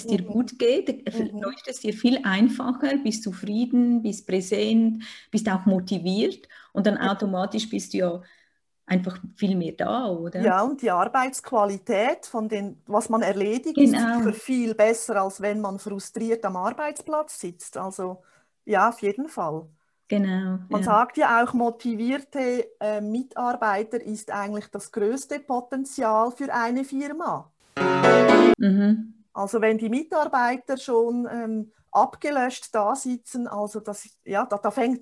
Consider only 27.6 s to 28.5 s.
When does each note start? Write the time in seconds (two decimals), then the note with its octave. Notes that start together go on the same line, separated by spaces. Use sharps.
27.77 C#3 F#3
28.03 B3 F#4 A4 B4 C#5 E5
28.28 A3 B3 D4 E4 F4 G#4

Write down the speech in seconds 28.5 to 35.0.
Mhm. Also wenn die Mitarbeiter schon ähm, abgelöscht da sitzen, also das, ja, da, da fängt